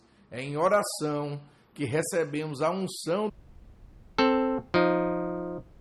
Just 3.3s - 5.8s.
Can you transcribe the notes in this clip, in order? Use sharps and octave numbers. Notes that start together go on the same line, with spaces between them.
C4 A4
F3 D#4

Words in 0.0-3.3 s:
É em oração que recebemos a unção